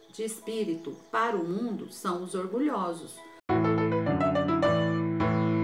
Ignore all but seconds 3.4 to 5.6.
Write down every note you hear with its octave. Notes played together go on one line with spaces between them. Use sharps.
A2 E3 F#4
A4
A4
B4
F#2 D3 D5
E5
D5
E4
A2 E3 D5
A2 E3